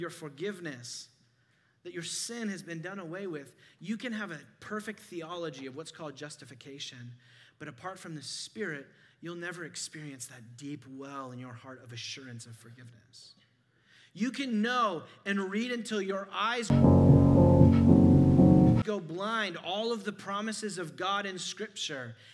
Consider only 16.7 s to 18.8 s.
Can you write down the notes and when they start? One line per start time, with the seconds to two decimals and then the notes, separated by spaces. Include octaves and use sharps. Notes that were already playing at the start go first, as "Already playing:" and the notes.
Already playing: F#1
16.82 F#2 F3
17.09 F#1
17.35 F#2 F3
17.60 F#1
17.87 F2 D#3 F#3
18.12 F#1
18.38 F2 D#3 F#3
18.64 A#2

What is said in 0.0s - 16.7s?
your forgiveness, that your sin has been done away with, you can have a perfect theology of what's called justification. But apart from the Spirit, you'll never experience that deep well in your heart of assurance of forgiveness. You can know and read until your eyes